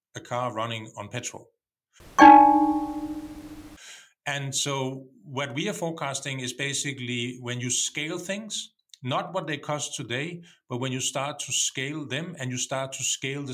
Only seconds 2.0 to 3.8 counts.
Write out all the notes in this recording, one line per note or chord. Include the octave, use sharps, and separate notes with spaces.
D4 D#4 D5 G5 C#6